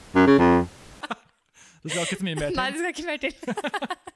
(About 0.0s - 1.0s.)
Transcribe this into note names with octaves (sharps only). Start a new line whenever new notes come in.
F#2
C#3
F2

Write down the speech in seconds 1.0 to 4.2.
det skal ikke så mye mer til. Nei, det skal ikke mer til.